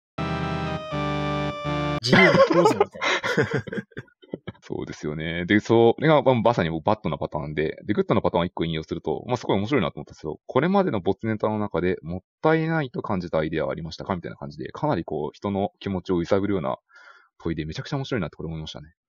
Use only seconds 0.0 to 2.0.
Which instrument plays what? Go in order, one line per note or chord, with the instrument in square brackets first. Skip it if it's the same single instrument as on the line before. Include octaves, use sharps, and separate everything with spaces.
[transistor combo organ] E2 C3 D#3 G3 E5
E5
D#5
D2 D3 G3 D5
D2 D3 F3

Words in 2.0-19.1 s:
自由みたいな。そうですよね。で、それが、まさにバッドなパターンで、で、グッドなパターンを一個引用すると、まあ、すごい面白いなと思ったんですよ、これまでのボツネタの中でもったいないと感じたアイデアはありましたかみたいな感じで、かなりこう、人の気持ちを揺さぶるような問いでめちゃくちゃ面白いなってこれ思いましたね。